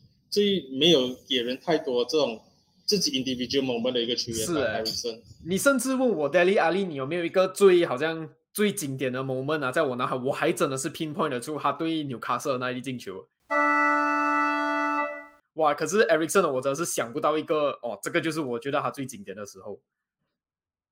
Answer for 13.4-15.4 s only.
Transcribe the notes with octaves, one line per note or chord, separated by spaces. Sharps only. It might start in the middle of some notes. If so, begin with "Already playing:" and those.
D4 E5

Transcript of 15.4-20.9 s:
哇！可是 Ericsson 呢，我真的是想不到一个哦，这个就是我觉得他最经典的时候。